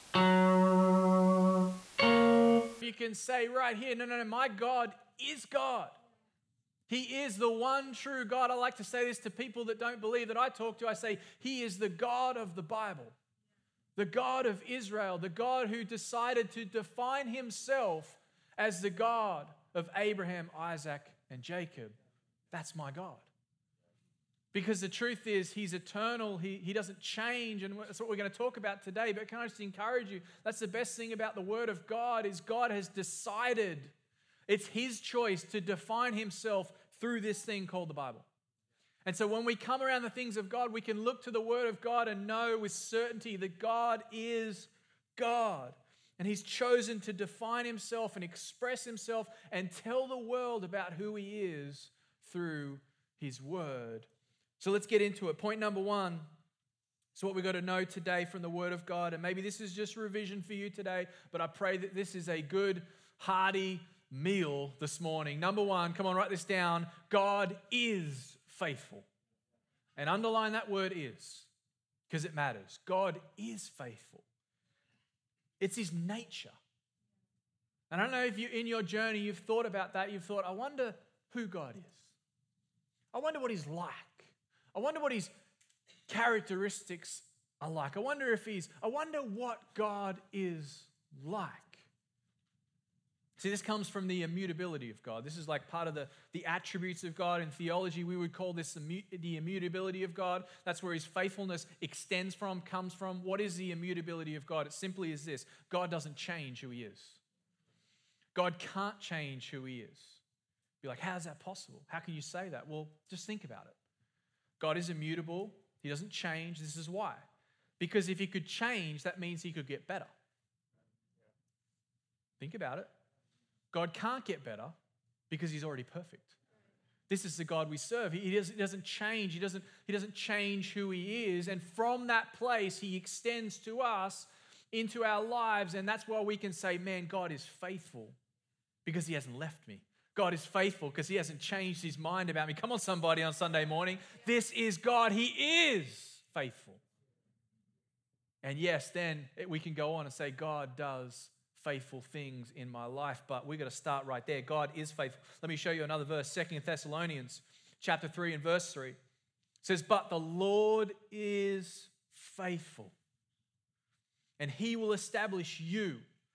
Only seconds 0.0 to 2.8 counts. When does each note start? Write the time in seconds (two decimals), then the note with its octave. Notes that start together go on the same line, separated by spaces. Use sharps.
0.15 F#3
2.00 A#3 C#5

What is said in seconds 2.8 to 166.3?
You can say right here, no, no, no, my God is God. He is the one true God. I like to say this to people that don't believe that I talk to. I say, He is the God of the Bible, the God of Israel, the God who decided to define Himself as the God of Abraham, Isaac, and Jacob. That's my God. Because the truth is, He's eternal, He, he doesn't change, and that's what we're going to talk about today. But can I just encourage you? That's the best thing about the Word of God is God has decided. It's His choice to define Himself through this thing called the Bible. And so when we come around the things of God, we can look to the Word of God and know with certainty that God is God. And He's chosen to define Himself and express Himself and tell the world about who He is through his word. So let's get into it. Point number one. So, what we've got to know today from the Word of God, and maybe this is just revision for you today, but I pray that this is a good, hearty meal this morning. Number one, come on, write this down God is faithful. And underline that word is, because it matters. God is faithful, it's His nature. And I don't know if you, in your journey, you've thought about that. You've thought, I wonder who God is. I wonder what he's like. I wonder what his characteristics are like. I wonder if he's, I wonder what God is like. See, this comes from the immutability of God. This is like part of the, the attributes of God. In theology, we would call this the immutability of God. That's where his faithfulness extends from, comes from. What is the immutability of God? It simply is this God doesn't change who he is. God can't change who he is. Be like, how is that possible? How can you say that? Well, just think about it. God is immutable, He doesn't change. This is why. Because if He could change, that means He could get better. Think about it. God can't get better because He's already perfect. This is the God we serve. He doesn't, change. He doesn't, he doesn't change who He is. And from that place, He extends to us into our lives. And that's why we can say, man, God is faithful because He hasn't left me. God is faithful because he hasn't changed his mind about me. Come on, somebody, on Sunday morning. This is God. He is faithful. And yes, then we can go on and say, God does faithful things in my life, but we've got to start right there. God is faithful. Let me show you another verse, Second Thessalonians chapter 3 and verse 3. It says, But the Lord is faithful, and he will establish you